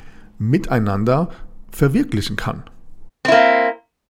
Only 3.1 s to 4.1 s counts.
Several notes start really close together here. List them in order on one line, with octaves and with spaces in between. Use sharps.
C4 E4 A#3